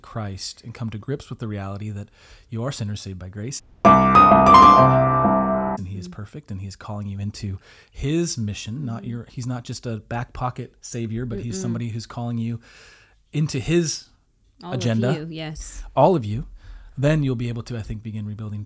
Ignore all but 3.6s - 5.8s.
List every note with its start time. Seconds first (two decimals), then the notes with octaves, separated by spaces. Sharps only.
3.85 C2 D6
4.15 D#6
4.31 C2
4.46 D6
4.54 C6
4.62 D6
4.78 C3
5.24 C2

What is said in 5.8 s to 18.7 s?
and he Mm-hmm. is perfect and he is calling you into his mission, not Mm-hmm. your he's not just a back pocket savior, but he's somebody who's calling you into his All agenda of you, yes. all of you, then you'll be able to, I think, begin rebuilding